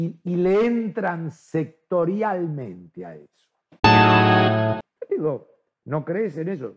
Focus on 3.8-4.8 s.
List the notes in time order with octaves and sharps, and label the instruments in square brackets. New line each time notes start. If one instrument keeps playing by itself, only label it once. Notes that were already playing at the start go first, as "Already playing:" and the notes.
[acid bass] A2 [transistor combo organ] F#3 D#4 G#4 [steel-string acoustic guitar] A5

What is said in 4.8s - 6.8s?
Digo, ¿no crees en eso?